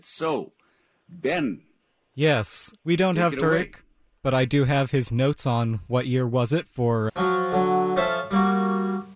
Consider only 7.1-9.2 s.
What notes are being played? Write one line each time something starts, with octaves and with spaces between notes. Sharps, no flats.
F3 F#3 F4 F#4
D3 F#3
F3 C#4 F4 A4 C5 E5
G3 A#3 F#4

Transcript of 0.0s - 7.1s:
So, Ben, Yes, we don't Take have it away. Tariq, but I do have his notes on what year was it for.